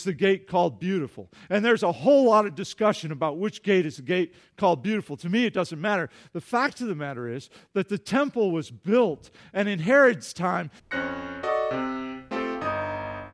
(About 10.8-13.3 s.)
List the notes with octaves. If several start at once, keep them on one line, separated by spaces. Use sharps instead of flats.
F2 C#4 C5 F#6 A#6 C#7
F#4 A4 D5 D#5
C3 C4
A3 C4 F4 G4 A4
G1 D#4 D#6